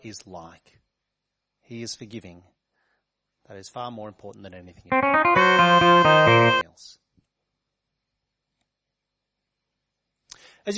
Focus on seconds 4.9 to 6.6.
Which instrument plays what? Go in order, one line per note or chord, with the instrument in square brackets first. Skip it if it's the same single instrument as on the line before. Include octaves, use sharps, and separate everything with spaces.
[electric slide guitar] C4
C#4
D#4
F4
[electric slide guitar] F#3 F#4 [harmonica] C5
[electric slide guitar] F3 F4
F3 F4
D#3 D#4
A#2 A#3